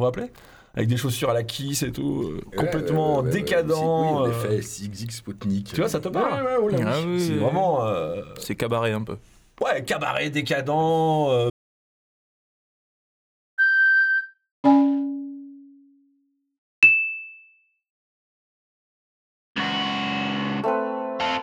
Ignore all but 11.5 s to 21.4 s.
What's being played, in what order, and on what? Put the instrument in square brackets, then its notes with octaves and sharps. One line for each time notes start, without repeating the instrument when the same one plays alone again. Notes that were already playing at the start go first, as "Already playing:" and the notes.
[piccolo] G6
[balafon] C#4 D5 G#5
[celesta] E7
[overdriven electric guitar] C#2 F#4
[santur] A3 C4 B4
[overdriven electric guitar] F4 A4